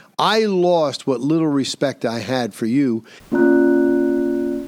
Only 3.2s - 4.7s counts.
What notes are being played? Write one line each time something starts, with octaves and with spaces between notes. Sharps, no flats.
A#3 C#4 F4 D5 A#5 F#6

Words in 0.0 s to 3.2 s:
I lost what little respect I had for you